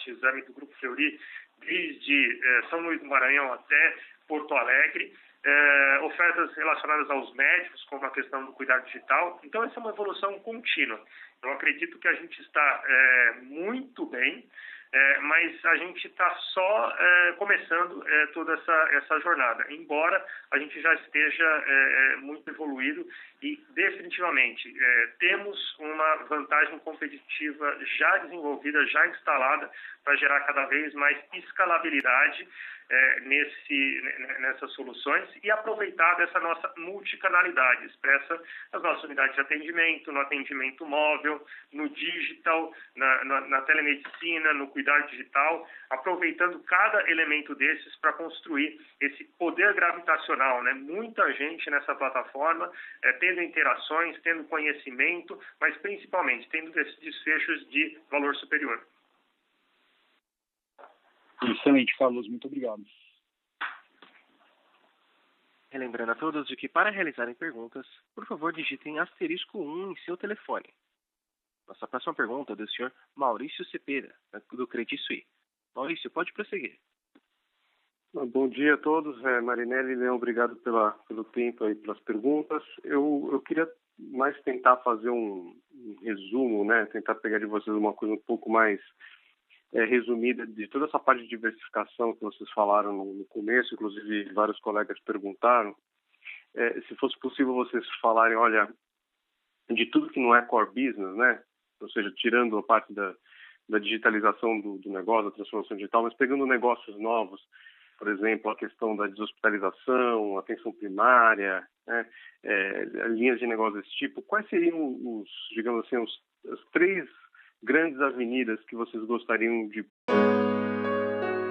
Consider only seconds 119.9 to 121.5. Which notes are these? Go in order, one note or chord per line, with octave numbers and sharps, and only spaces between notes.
G#2 G#3 B3 C#5
C#5
F#4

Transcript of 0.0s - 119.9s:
de exame do Grupo Fleury, desde São Luís do Maranhão até Porto Alegre, é, ofertas relacionadas aos médicos, como a questão do cuidado digital. Então, essa é uma evolução contínua. Eu acredito que a gente está é, muito bem, é, mas a gente está só é, começando é, toda essa, essa jornada, embora a gente já esteja é, muito evoluído e definitivamente temos uma vantagem competitiva já desenvolvida, já instalada, para gerar cada vez mais escalabilidade é, nesse, nessas soluções e aproveitar dessa nossa multicanalidade expressa nas nossas unidades de atendimento, no atendimento móvel, no digital, na, na, na telemedicina, no cuidado digital, aproveitando cada elemento desses para construir esse poder gravitacional. Né? Muita gente nessa plataforma, é, tendo interações, tendo conhecimento, mas principalmente tendo desfechos de valor superior. Excelente, Carlos. Muito obrigado. Relembrando a todos de que para realizarem perguntas, por favor digitem asterisco 1 em seu telefone. Nossa próxima pergunta é do senhor Maurício Cepeda, do Credit Suisse. Maurício, pode prosseguir. Bom dia a todos. É, Marinelli, Leão, obrigado pela, pelo tempo e pelas perguntas. Eu, eu queria mais tentar fazer um, um resumo, né? tentar pegar de vocês uma coisa um pouco mais é, resumida de toda essa parte de diversificação que vocês falaram no, no começo, inclusive vários colegas perguntaram, é, se fosse possível vocês falarem, olha, de tudo que não é core business, né? Ou seja, tirando a parte da, da digitalização do, do negócio, da transformação digital, mas pegando negócios novos, por exemplo, a questão da deshospitalização, atenção primária, né? é, linhas de negócio desse tipo, quais seriam os, digamos assim, os, os três grandes avenidas que vocês gostariam de,